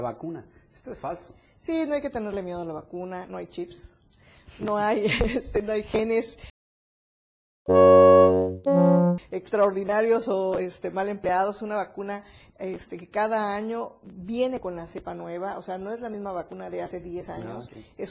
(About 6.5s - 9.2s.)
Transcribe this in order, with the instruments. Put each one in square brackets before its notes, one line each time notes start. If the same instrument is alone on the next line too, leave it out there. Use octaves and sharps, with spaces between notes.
[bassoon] F#2 [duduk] C#5
[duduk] F3 [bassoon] C#4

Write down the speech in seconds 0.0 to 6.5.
vacuna. Esto es falso. Sí, no hay que tenerle miedo a la vacuna, no hay chips, no hay, este, no hay genes